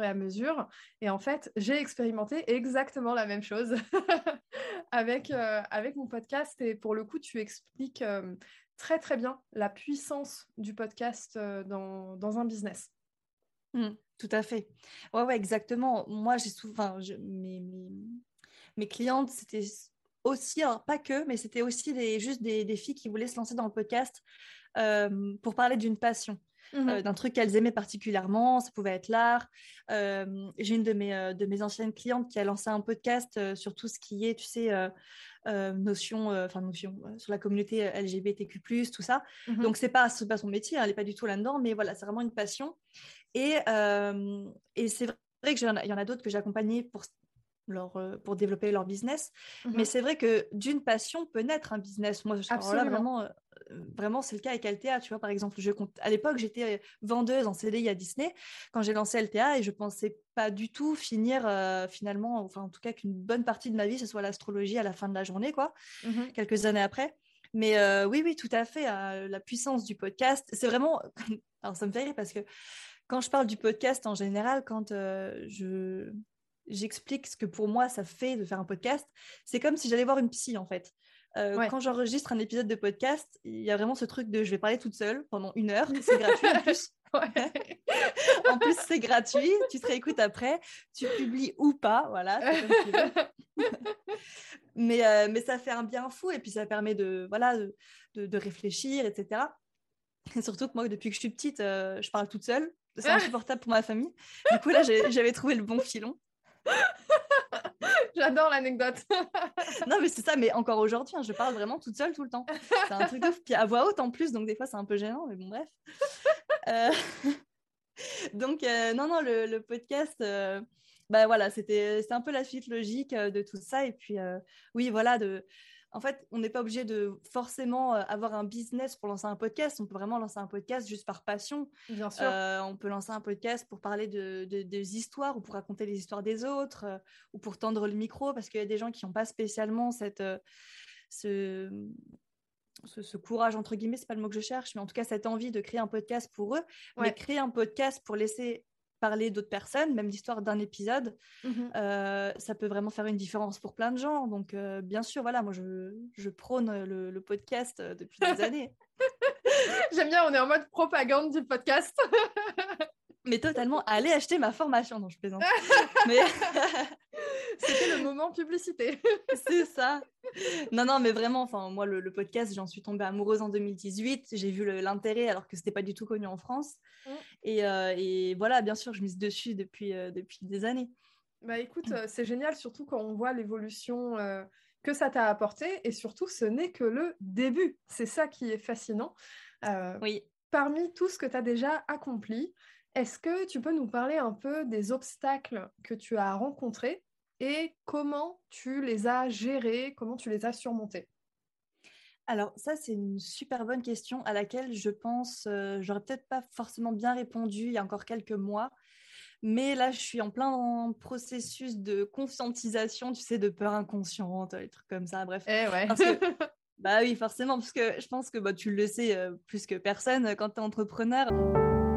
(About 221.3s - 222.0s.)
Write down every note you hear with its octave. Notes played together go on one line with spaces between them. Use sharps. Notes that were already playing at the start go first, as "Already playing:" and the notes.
Already playing: D2 G4
G3
D2 A4
D2